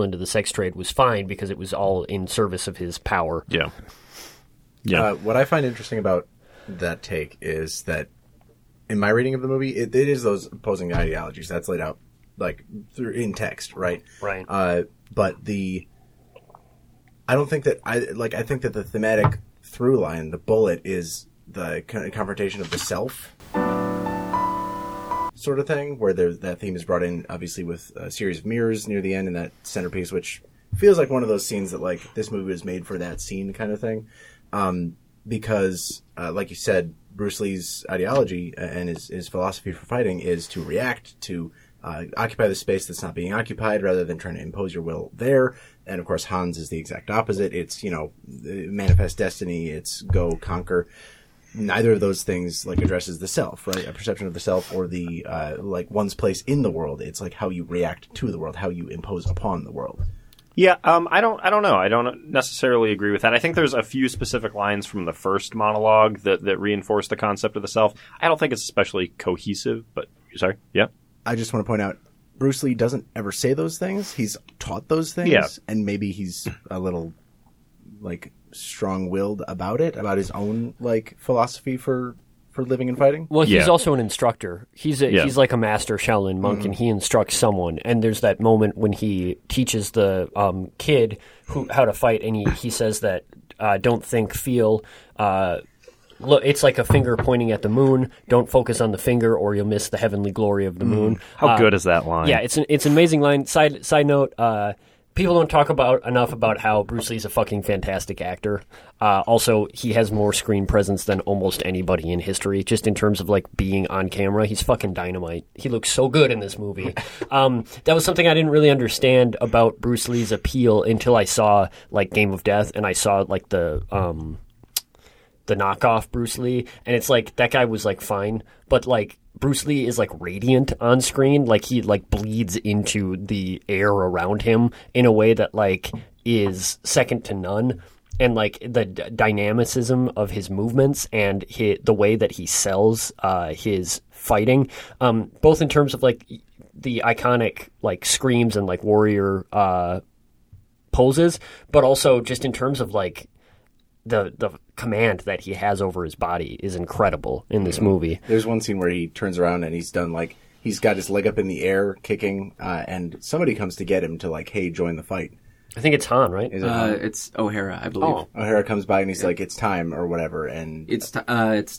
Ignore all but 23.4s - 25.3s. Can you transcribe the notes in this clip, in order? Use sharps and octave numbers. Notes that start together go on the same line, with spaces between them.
A2 F#3 B3 D4 A5
A5
B5
B5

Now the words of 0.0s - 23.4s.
into the sex trade was fine because it was all in service of his power. Yeah. Yeah. Uh, what I find interesting about that take is that in my reading of the movie, it, it is those opposing ideologies that's laid out like through in text, right? Right. Uh, but the I don't think that I like. I think that the thematic through line, the bullet, is the confrontation of the self